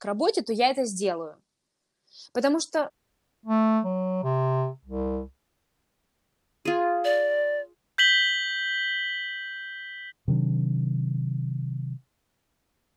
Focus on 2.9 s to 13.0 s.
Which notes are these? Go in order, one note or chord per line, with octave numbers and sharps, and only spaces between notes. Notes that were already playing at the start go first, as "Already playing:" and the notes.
A3
F#3
C3
C2
F4 G#4
D5
G6 B6 F#7 G7
C3 D#3 F#3 D4